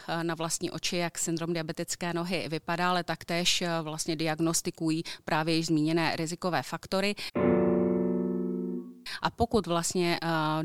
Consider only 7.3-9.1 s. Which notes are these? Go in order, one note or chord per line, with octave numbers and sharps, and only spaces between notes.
F#3 B3 F4 A4 D5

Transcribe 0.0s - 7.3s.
eh, na vlastní oči, jak syndrom diabetické nohy vypadá, ale taktéž eh, vlastně diagnostikují právě již zmíněné rizikové faktory